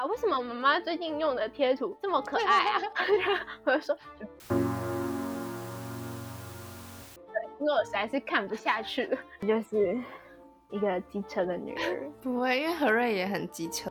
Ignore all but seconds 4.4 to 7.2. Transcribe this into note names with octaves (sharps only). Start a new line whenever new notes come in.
F#2 A#2